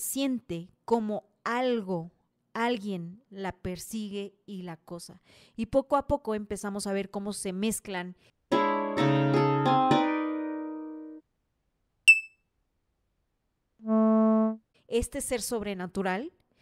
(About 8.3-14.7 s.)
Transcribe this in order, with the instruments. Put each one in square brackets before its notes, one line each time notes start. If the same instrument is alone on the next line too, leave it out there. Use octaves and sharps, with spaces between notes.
[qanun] G#3 D4 E4 C#5
C#3 A3 D#4 A4
G#4 A4
C4 G#5
D#4 A#4 B4 D5
[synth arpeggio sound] E7
[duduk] A3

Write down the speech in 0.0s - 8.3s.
siente como algo, alguien la persigue y la acosa. Y poco a poco empezamos a ver cómo se mezclan